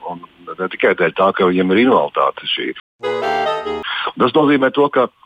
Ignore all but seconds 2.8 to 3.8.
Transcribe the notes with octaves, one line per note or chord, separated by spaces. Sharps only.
A#2 G#4 B4
D#2 D4 G4 A4 E5 F5
A4 D#5
D#2 G#4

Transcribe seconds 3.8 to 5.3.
Un tas nozīmē to, ka